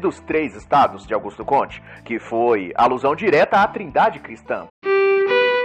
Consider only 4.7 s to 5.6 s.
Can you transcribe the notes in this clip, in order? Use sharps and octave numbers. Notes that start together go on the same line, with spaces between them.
G4
B4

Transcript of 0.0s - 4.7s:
dos três estados de Augusto Conte, que foi alusão direta à trindade cristã,